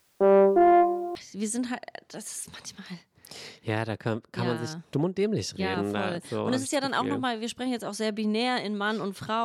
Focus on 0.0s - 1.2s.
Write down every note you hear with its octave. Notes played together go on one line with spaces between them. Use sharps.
G3
F4